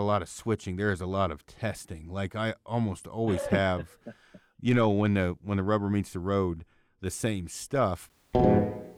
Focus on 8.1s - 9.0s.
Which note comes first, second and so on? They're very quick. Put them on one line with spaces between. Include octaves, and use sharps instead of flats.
B2 F2 G#2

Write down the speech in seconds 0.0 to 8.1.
a lot of switching. There is a lot of testing. Like I almost always have, you know, when the when the rubber meets the road, the same stuff.